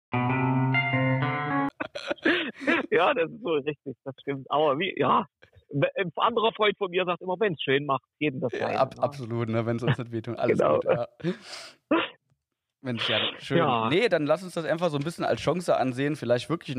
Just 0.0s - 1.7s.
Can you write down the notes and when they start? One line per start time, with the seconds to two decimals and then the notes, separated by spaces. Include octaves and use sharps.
0.13 B2
0.30 C3
0.74 F5
0.93 C3
1.22 D3
1.51 C#4